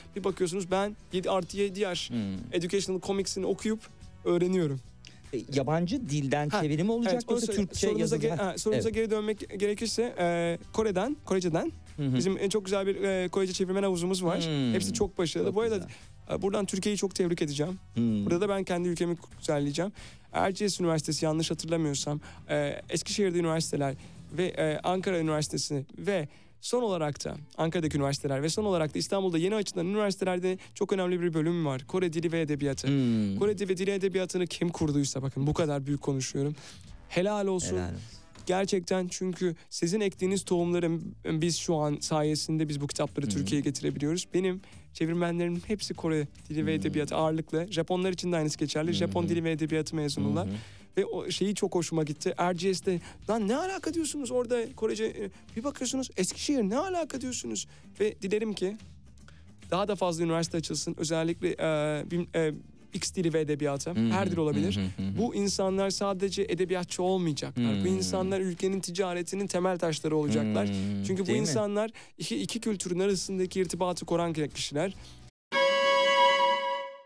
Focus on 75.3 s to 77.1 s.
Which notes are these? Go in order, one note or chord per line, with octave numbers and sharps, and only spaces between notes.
C#5 B5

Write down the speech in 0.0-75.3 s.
Bir bakıyorsunuz ben 7 artı 7 yaş Hmm. Educational Comics'ini okuyup öğreniyorum. E, Yabancı dilden Ha, çeviri mi olacak Evet, yoksa Türkçe sorunuza, yazılı? ge- Ha, sorunuza evet. geri dönmek gerekirse e, Kore'den, Korece'den Hı hı. bizim en çok güzel bir e, Korece çevirmen havuzumuz var. Hmm. Hepsi çok başarılı. Çok Bu arada güzel. e, buradan Türkiye'yi çok tebrik edeceğim. Hmm. Burada da ben kendi ülkemi güzelleyeceğim. Erciyes Üniversitesi yanlış hatırlamıyorsam, e, Eskişehir'de üniversiteler ve e, Ankara Üniversitesi ve son olarak da Ankara'daki üniversiteler ve son olarak da İstanbul'da yeni açılan üniversitelerde çok önemli bir bölüm var. Kore Dili ve Edebiyatı. Hmm. Kore Dili ve Dili Edebiyatı'nı kim kurduysa bakın bu kadar büyük konuşuyorum. Helal olsun. Helal olsun. Gerçekten çünkü sizin ektiğiniz tohumların biz şu an sayesinde biz bu kitapları Hı hı. Türkiye'ye getirebiliyoruz. Benim çevirmenlerim hepsi Kore dili ve edebiyatı ağırlıklı. Japonlar için de aynısı geçerli. Hı Japon dili ve edebiyatı mezunular. Hı hı. Ve o şeyi çok hoşuma gitti. Erciyes'te lan ne alaka diyorsunuz orada Korece e, bir bakıyorsunuz Eskişehir ne alaka diyorsunuz. Ve dilerim ki daha da fazla üniversite açılsın. Özellikle e, bim- e, X dili ve edebiyatı. Hı. Her dil olabilir. Hı. Bu insanlar sadece edebiyatçı olmayacaklar. Bu Hmm. insanlar ülkenin ticaretinin temel taşları olacaklar. Hmm, Çünkü bu değil mi? insanlar iki, iki kültürün arasındaki irtibatı kuran kişiler.